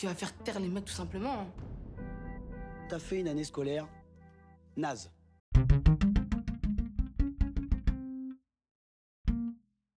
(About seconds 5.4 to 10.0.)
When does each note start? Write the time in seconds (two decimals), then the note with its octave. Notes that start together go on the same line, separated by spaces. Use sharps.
5.55 C3
5.70 C#3
5.86 D#3
6.01 G3
6.16 C4
6.32 A#3
6.48 A#3
6.64 G#3
6.78 A#3
6.99 C4
7.20 C#4
7.41 C#4
7.57 C#4
7.72 C4
7.87 C4
9.28 A#3